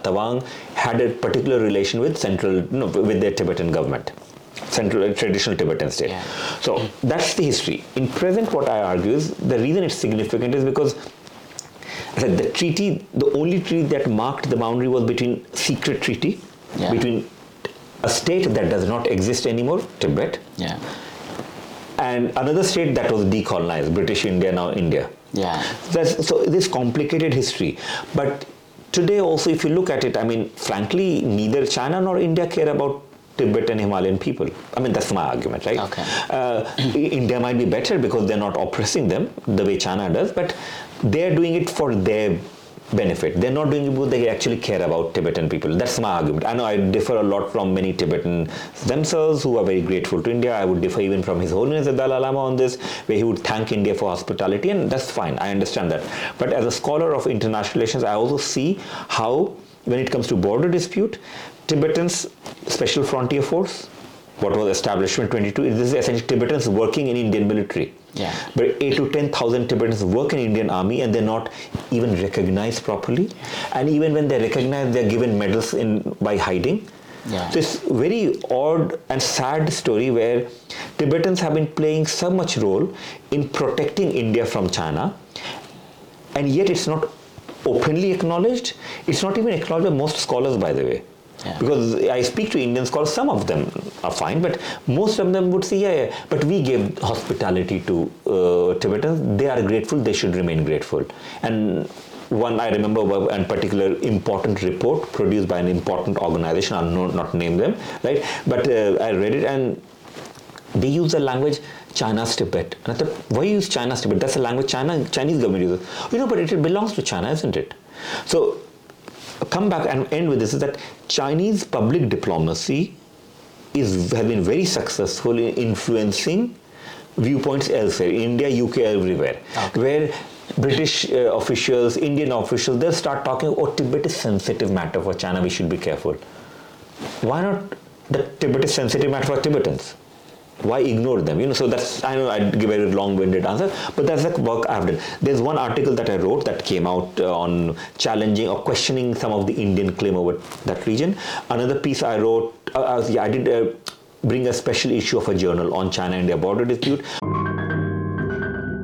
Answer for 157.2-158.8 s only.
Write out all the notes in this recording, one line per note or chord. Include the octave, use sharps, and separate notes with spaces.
G2 D#3 F#3 A#3 C6
C#6
G6
G#6
G2 D#3 F#3 A#3 G6
C#2 B2 G3 G6
F#6
G6
F#6
B2 G3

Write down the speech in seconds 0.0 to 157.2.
Tawang had a particular relation with central, no, with their Tibetan government, central uh, traditional Tibetan state. Yeah. So that's the history. In present, what I argue is the reason it's significant is because the treaty, the only treaty that marked the boundary was between secret treaty Yeah. between a state that does not exist anymore, Tibet, Yeah. and another state that was decolonized, British India, now India. Yeah. That's, so this complicated history, but today also, if you look at it, I mean, frankly, neither China nor India care about Tibet and Himalayan people. I mean, that's my argument, right? Okay. Uh, India might be better because they're not oppressing them the way China does, but they're doing it for their benefit. They're not doing it because they actually care about Tibetan people. That's my argument. I know I differ a lot from many Tibetans themselves who are very grateful to India. I would differ even from His Holiness the Dalai Lama on this, where he would thank India for hospitality, and that's fine. I understand that. But as a scholar of international relations, I also see how, when it comes to border dispute, Tibetans Special Frontier Force, what was established in 22, this is essentially Tibetans working in Indian military. Yeah. But 8 to 10,000 Tibetans work in Indian army and they're not even recognized properly. And even when they're recognized, they're given medals in by hiding. Yeah. It's very odd and sad story where Tibetans have been playing so much role in protecting India from China, and yet it's not openly acknowledged. It's not even acknowledged by most scholars, by the way. Yeah. Because I speak to Indian scholars, some of them are fine, but most of them would say, yeah, yeah but we gave hospitality to uh, Tibetans. They are grateful, they should remain grateful. And one I remember one particular important report produced by an important organization, I'll not, not name them, right? But uh, I read it and they use the language China's Tibet. And I thought, why use China's Tibet? That's a language China Chinese government uses. You know, but it belongs to China, isn't it? So come back and end with this is that Chinese public diplomacy is has been very successful in influencing viewpoints elsewhere, India, UK, everywhere, Okay. where British uh, officials, Indian officials, they'll start talking, oh, Tibet is sensitive matter for China, we should be careful. Why not the Tibet is sensitive matter for Tibetans? Why ignore them? You know, so that's I know I give a very long-winded answer, but that's the work I've done. There's one article that I wrote that came out uh, on challenging or questioning some of the Indian claim over that region. Another piece I wrote, uh, uh, yeah, I did. Uh, bring a special issue of a journal on China India border dispute.